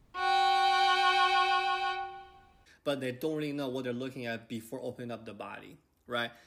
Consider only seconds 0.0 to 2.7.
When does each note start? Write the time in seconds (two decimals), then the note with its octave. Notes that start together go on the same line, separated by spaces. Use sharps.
0.17 F#4 G5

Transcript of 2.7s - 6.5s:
but they don't really know what they're looking at before opening up the body, right?